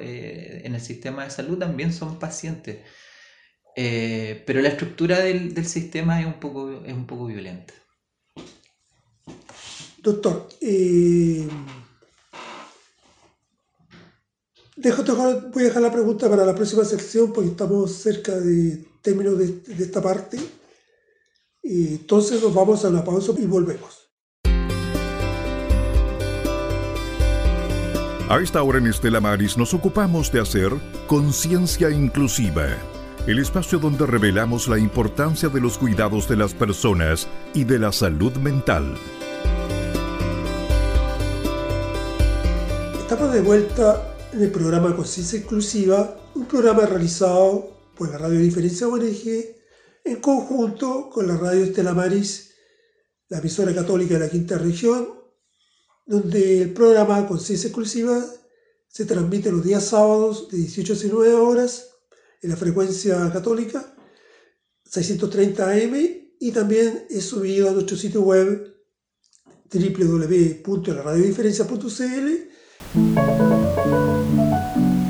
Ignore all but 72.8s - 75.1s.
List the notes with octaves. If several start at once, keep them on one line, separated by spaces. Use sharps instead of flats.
E3 A3 E4
C#3 C#5
C#5
E3 A3 E4 B4
C#5
F#2 D5
C#5
D3 A3 D4
B4
F#2 B4
D3 A3 D4
E5
F#2 F#5
C#3 F#3 B3 D4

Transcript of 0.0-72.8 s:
eh, en el sistema de salud también son pacientes. pero la estructura del, del sistema es un poco, es un poco violenta. Doctor, eh, voy a dejar la pregunta para la próxima sección porque estamos cerca de término de, esta parte. entonces nos vamos a la pausa y volvemos. A esta hora en Estela Maris nos ocupamos de hacer conciencia inclusiva, el espacio donde revelamos la importancia de los cuidados de las personas y de la salud mental. Estamos de vuelta en el programa Conciencia Exclusiva, un programa realizado por la Radio Diferencia ONG en conjunto con la Radio Estela Maris, la emisora católica de la quinta región, donde el programa Conciencia Exclusiva se transmite los días sábados de 18 a 19 horas en la frecuencia católica 630 AM y también es subido a nuestro sitio web www.laradiodiferencia.cl